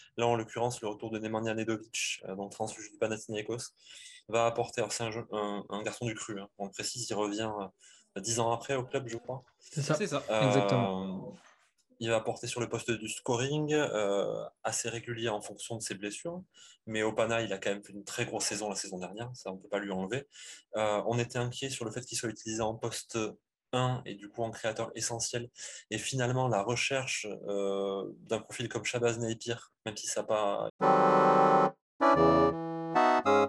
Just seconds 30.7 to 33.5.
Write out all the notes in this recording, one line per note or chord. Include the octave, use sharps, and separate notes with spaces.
D#3 F#3 G3 C4 A4 B4
C#4 D4 E4 B4 D5
E2 C#3 E3 D5
E3
B3 D#4 F#4 E5 F#5 A5
G#2 G#3 C#4 F5 D#6 E6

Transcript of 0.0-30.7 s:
Là, en l'occurrence, le retour de Nemanja Nedovic, euh, donc transfuge du Panathinaikos, va apporter. c'est un, garçon du cru, hein. on précise, il revient euh, dix ans après au club, je crois. C'est ça, c'est ça, exactement. Il va apporter sur le poste du scoring, assez régulier en fonction de ses blessures. Mais au Pana, il a quand même fait une très grosse saison la saison dernière, ça on ne peut pas lui enlever. on était inquiet sur le fait qu'il soit utilisé en poste et du coup en créateur essentiel. Et finalement, la recherche euh, d'un profil comme Shabazz Napier, même si ça n'a pas